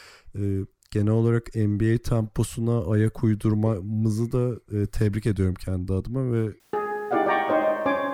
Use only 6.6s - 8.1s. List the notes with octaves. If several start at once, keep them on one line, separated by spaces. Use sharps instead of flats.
G#4
D#4 E4 G4 D5 F5 F#5
D5 G5 A#5 C#6
D#4 C5 C#5 D#5
C#4 C5 C#5 G#5 C6 D6